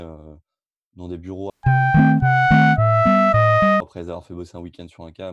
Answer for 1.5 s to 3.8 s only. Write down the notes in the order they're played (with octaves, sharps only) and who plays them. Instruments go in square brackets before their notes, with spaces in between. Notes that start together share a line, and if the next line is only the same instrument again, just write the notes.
[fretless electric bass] C3 [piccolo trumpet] G5
[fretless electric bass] D#3 A3 C4
[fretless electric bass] C3 [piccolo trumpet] F#5
[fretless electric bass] D#3 A3 C4
[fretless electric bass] A2 [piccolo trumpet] E5
[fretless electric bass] G3 B3
[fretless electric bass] A2 [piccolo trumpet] D#5
[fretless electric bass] G3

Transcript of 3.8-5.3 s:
après avoir fait bosser un week-end sur un cas,